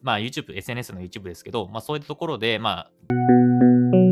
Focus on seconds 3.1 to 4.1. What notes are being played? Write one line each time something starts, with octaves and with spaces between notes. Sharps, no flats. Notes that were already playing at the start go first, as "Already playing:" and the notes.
Already playing: B2 F#5
B2
B2
F#3